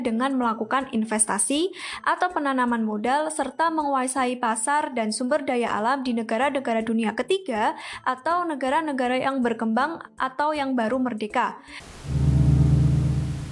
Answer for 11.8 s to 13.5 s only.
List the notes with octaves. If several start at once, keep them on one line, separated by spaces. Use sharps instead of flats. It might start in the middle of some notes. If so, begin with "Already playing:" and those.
D2 G2 C3 D#3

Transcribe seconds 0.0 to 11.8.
dengan melakukan investasi atau penanaman modal serta menguasai pasar dan sumber daya alam di negara-negara dunia ketiga atau negara-negara yang berkembang atau yang baru merdeka.